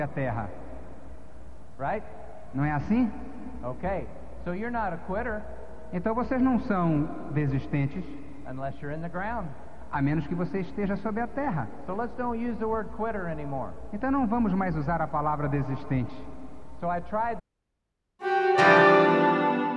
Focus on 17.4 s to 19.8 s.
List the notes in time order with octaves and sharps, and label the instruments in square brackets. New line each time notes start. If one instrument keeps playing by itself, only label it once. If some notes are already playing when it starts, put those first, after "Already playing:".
[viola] F#4 [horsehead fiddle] G4 G5
[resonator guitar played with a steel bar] E3 F3 G3 [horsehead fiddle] D4 [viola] D5
[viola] B3